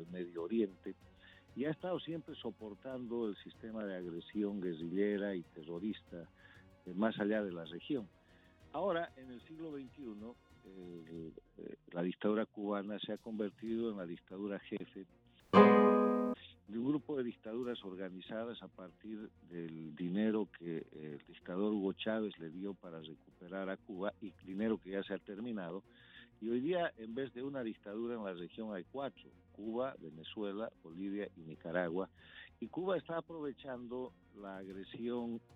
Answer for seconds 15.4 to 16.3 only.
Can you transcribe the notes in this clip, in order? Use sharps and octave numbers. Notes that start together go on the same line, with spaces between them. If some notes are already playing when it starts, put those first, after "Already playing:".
G#3 B3 C5 D5